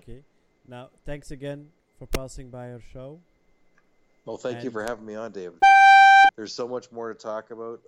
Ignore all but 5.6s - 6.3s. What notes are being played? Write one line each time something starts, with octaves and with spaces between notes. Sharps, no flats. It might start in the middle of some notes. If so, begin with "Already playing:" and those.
G5